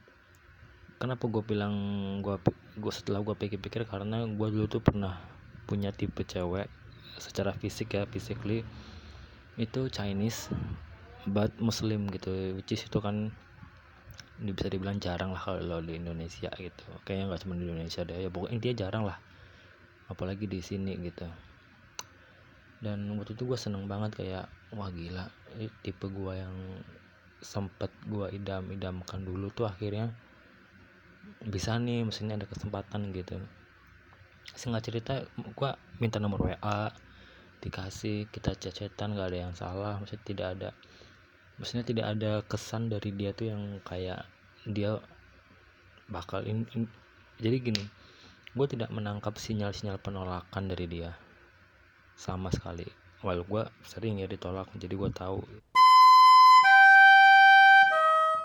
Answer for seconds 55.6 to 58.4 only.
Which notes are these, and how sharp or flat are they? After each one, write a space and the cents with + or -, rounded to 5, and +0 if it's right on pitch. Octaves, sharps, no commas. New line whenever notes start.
C6 -40
G5 -10
D#5 +35